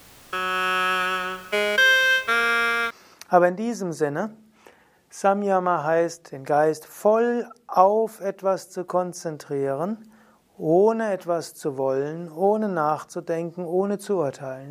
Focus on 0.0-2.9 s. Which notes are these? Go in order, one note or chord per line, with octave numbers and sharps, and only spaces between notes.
F#3
G#3
C5
A#3